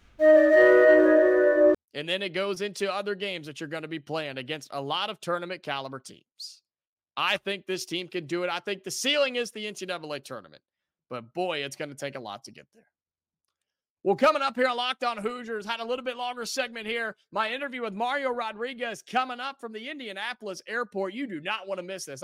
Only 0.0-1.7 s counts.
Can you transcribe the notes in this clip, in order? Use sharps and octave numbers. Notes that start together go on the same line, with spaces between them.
D#4 D#5
D5
D#5
F#4 B4
D#4 D#5
D5
C#5
D5
F#4 B4
D#4